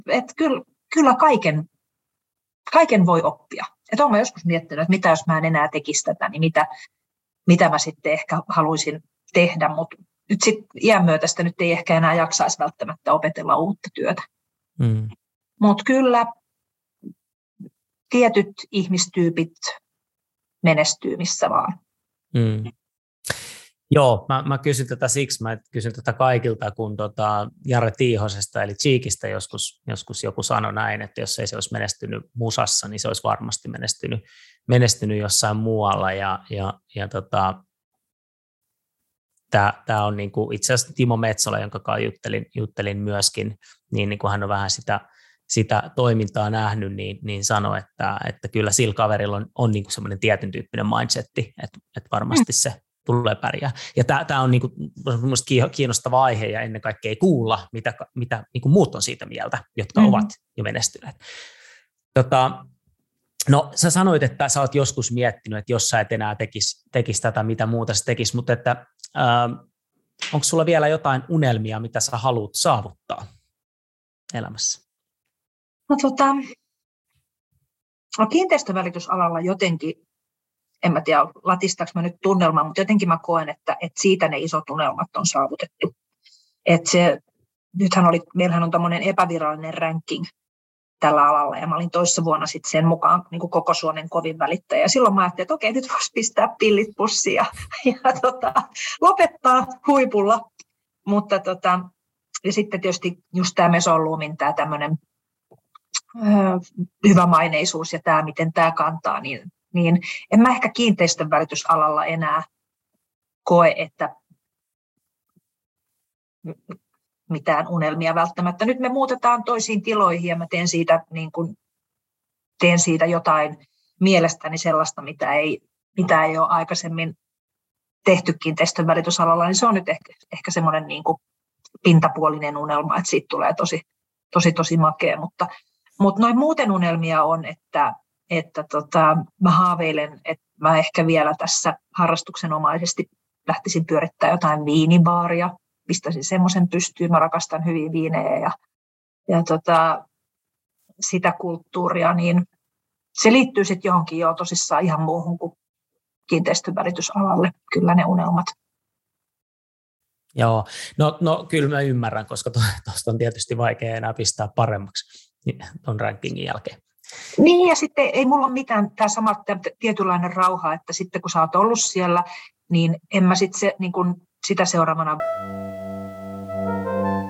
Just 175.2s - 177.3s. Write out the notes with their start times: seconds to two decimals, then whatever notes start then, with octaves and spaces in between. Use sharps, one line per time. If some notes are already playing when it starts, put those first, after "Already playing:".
Already playing: E5
175.34 G2
175.73 G2
176.11 G2
176.47 G2 E5
176.66 A#4
176.85 G2 C5
177.04 A5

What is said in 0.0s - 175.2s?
et kyllä, kyllä kaiken, kaiken voi oppia. Et olen joskus miettinyt, että mitä jos mä en enää tekisi tätä, niin mitä, mitä mä sitten ehkä haluaisin tehdä, mutta nyt sitten iän myötä sitä nyt ei ehkä enää jaksaisi välttämättä opetella uutta työtä. Mm. Mutta kyllä tietyt ihmistyypit menestyy missä vaan. Mm. Joo, mä, mä kysyn tätä siksi, mä kysyn tätä kaikilta, kun tota Jare Tiihosesta eli Cheekistä joskus, joskus joku sanoi näin, että jos ei se olisi menestynyt musassa, niin se olisi varmasti menestynyt, menestynyt jossain muualla. Ja, ja, ja tota, tämä on niin kuin, itse asiassa Timo Metsola, jonka kanssa juttelin, juttelin myöskin, niin, niin kuin hän on vähän sitä, sitä toimintaa nähnyt, niin, niin sanoi, että, että kyllä sillä kaverilla on, on niin semmoinen tietyn tyyppinen mindsetti, että, että varmasti mm. se tulee pärjää. Ja tämä on niinku, kiinnostava aihe ja ennen kaikkea ei kuulla, mitä, mitä niinku muut on siitä mieltä, jotka mm. ovat jo menestyneet. Tota, no sä sanoit, että sä oot joskus miettinyt, että jos sä et enää tekisi tekis tätä, mitä muuta sä tekisi, mutta että äh, onko sulla vielä jotain unelmia, mitä sä haluat saavuttaa elämässä? No, tota, no kiinteistövälitysalalla jotenkin en mä tiedä, latistaako mä nyt tunnelmaa, mutta jotenkin mä koen, että, että siitä ne isot unelmat on saavutettu. Että se, nythän oli, meillähän on tämmöinen epävirallinen ranking tällä alalla, ja mä olin toissa vuonna sitten sen mukaan niin kuin koko Suomen kovin välittäjä. Ja silloin mä ajattelin, että okei, nyt voisi pistää pillit pussiin ja, ja tota, lopettaa huipulla. Mutta tota, ja sitten tietysti just tämä Mesolluumin tämä tämmöinen hyvä maineisuus ja tämä, miten tämä kantaa, niin niin en mä ehkä kiinteistön välitysalalla enää koe, että mitään unelmia välttämättä. Nyt me muutetaan toisiin tiloihin ja mä teen siitä, niin kuin, teen siitä jotain mielestäni sellaista, mitä ei, mitä ei ole aikaisemmin tehty kiinteistön välitysalalla, niin se on nyt ehkä, ehkä semmoinen niin kuin pintapuolinen unelma, että siitä tulee tosi, tosi, tosi makea, mutta Mutta noin muuten unelmia on, että, että tota, mä haaveilen, että mä ehkä vielä tässä harrastuksenomaisesti lähtisin pyörittää jotain viinibaaria, pistäisin semmoisen pystyyn, mä rakastan hyviä viinejä ja, ja tota, sitä kulttuuria, niin se liittyy sitten johonkin jo tosissaan ihan muuhun kuin kiinteistövälitysalalle, kyllä ne unelmat. Joo, no, no kyllä mä ymmärrän, koska tuosta on tietysti vaikea enää pistää paremmaksi tuon rankingin jälkeen. Niin, ja sitten ei mulla ole mitään tämä sama tietynlainen rauha, että sitten kun sä oot ollut siellä, niin en mä sitten se, niin kun sitä seuraavana